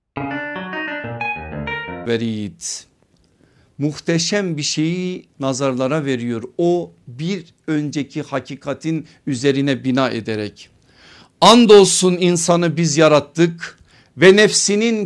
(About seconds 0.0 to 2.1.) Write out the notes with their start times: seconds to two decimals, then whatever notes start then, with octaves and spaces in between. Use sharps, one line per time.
0.17 C#3
0.31 D4
0.56 F#3
0.73 D#4
0.88 D4
1.04 A#2
1.21 G#5
1.36 D#2
1.52 D2
1.67 A#4
1.88 F2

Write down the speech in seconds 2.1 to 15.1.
verid. Muhteşem bir şeyi nazarlara veriyor. O bir önceki hakikatin üzerine bina ederek. Andolsun insanı biz yarattık ve nefsinin